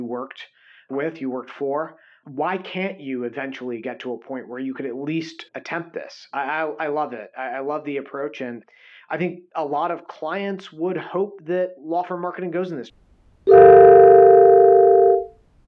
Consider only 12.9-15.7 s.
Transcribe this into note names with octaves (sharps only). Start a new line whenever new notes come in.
G4 A4 A#4 F5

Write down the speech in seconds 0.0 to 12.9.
worked with, you worked for. Why can't you eventually get to a point where you could at least attempt this? I I, I love it. I, I love the approach and I think a lot of clients would hope that law firm marketing goes in this